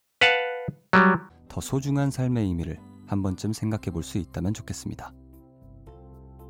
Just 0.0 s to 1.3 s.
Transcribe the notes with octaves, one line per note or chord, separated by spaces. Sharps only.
B4 F5 F#5 A5
F#3 G3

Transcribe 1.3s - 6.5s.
더 소중한 삶의 의미를 한 번쯤 생각해 볼수 있다면 좋겠습니다.